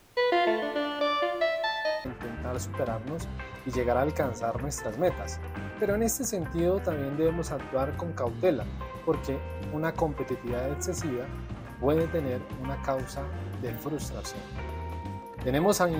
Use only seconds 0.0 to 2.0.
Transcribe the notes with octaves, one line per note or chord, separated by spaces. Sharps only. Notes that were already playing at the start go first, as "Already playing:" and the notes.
B4
F4
A3
D4
D4
D5
F4
E5
A5
D#5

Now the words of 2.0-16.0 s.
intentar superarnos y llegar a alcanzar nuestras metas. Pero en este sentido también debemos actuar con cautela, porque una competitividad excesiva puede tener una causa de frustración. Tenemos